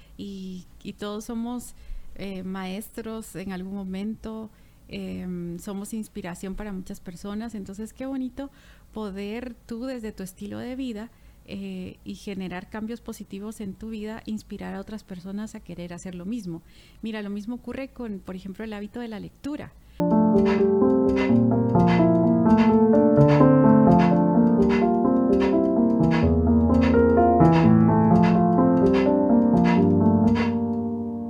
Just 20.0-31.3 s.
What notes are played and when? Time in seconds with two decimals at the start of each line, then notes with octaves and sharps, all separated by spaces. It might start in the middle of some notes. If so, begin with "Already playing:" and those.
Already playing: F3 D4
20.11 A3
20.33 G3
20.58 G4
20.81 C4
21.05 G3
21.29 A#2
21.51 A#3
21.75 F3
21.98 E4
22.23 A#3
22.45 A3
22.69 A4
22.93 D4
23.17 D3
23.40 C4
23.64 A3
23.87 F3
24.11 D4
24.35 A#3
24.58 G3
24.81 F4
25.04 C4
25.29 G3
25.53 E4
25.76 A#3
26.00 E3
26.22 E2
26.47 A#3
26.69 C4
26.93 A#4
27.17 F4
27.40 E3
27.64 A2
27.88 A3
28.11 F3
28.35 F4
28.58 C4
28.82 G3
29.06 D4
29.29 A#3
29.53 F3
29.76 G2
30.00 A3
30.24 A#3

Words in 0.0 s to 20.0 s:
y, todos somos eh, maestros en algún momento, em, somos inspiración para muchas personas, entonces qué bonito poder tú desde tu estilo de vida eh, y generar cambios positivos en tu vida, inspirar a otras personas a querer hacer lo mismo. Mira, lo mismo ocurre con, por ejemplo, el hábito de la lectura.